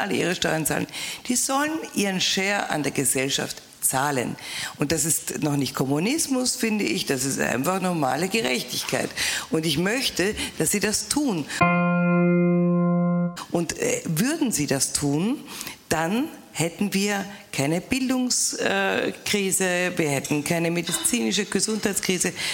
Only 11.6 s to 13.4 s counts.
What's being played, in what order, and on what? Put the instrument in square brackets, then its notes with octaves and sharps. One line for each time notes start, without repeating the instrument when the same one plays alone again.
[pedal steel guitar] F3 F4